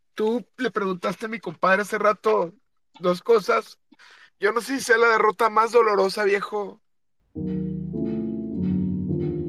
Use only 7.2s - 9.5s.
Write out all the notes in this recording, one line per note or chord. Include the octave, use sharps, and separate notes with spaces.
D#2 D#3 F#3 A#3
C3 F3 A3 C#4 E4
G1 F2 D3 F#3
D#2 D3 F3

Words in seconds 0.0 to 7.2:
Tú le preguntaste a mi compadre hace rato dos cosas. Yo no sé si sea la derrota más dolorosa, viejo,